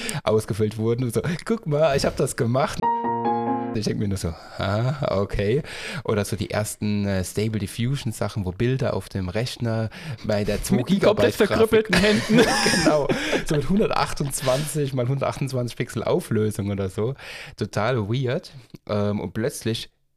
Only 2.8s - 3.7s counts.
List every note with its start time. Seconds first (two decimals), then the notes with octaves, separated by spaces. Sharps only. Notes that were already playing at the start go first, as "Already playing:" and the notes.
2.82 A#3 A#5
3.04 A#2 A#5
3.25 A#2 G#5
3.47 C4 G#5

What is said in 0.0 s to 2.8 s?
ausgefüllt wurden. Und so, guck mal, ich habe das gemacht.